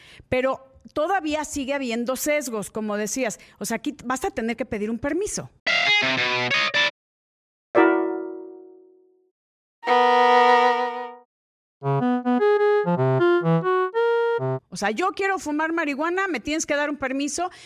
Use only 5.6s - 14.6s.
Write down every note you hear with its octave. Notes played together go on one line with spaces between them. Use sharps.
E5 F5
G#4
C3
B2
C#5 D#5
E4 D5
E4 F#4 A#4 D5 E5
B3 A#4
C#3
B3
B3
G#4
G#4
F3
C3
F4
E3
F#4
A#4
C3